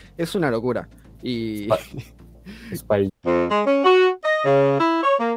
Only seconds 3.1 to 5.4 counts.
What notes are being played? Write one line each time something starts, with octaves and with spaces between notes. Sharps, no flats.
F2
G#3
C#4
F#4
D#5
C#3
E4
C#5
A#3